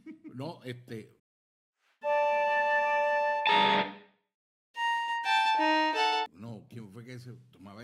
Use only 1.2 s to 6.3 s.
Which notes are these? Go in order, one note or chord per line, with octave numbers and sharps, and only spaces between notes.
D5 A5
G2 G#4 A5 A#5
A#5
G5 A5
D#4
A4 F#5